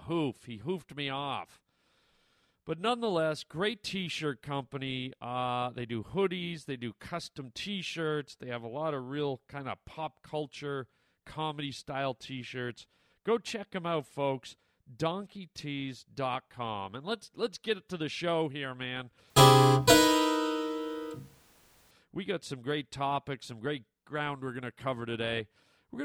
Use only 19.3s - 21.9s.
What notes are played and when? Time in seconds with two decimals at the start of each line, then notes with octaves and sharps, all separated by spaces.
19.37 C3 D4 E4 G#4
19.88 D#4 E4 A#4 B4